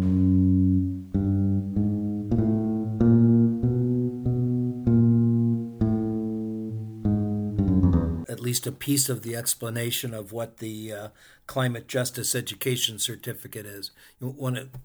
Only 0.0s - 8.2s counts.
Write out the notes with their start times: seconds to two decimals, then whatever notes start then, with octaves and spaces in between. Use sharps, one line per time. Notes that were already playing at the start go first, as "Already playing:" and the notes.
Already playing: F#2
1.14 G2
1.76 G#2
2.31 A#2
2.38 A2
3.01 A#2
3.63 B2
4.26 B2
4.87 A#2
5.81 A2
7.05 G#2
7.58 G2
7.68 F#2
7.83 F2
7.93 E2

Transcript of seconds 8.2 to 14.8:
at least a piece of the explanation of what the uh, climate justice education certificate is. You want to